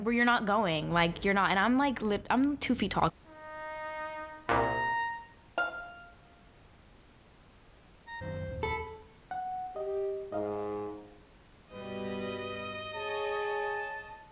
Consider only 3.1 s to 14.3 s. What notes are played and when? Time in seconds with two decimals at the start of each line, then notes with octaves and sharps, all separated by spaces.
3.26 D#4
4.49 C2 A#2 A#5
5.58 F5
8.07 A#5
8.21 F#1 F#2 D#3 C5
8.48 D#1 F2
8.63 A4 B5
9.31 F#5
9.76 G4 D#5
10.32 G#2 D#5 F5
11.72 G2 B2 G3 B4 D#5
12.95 G#4 C#5 A5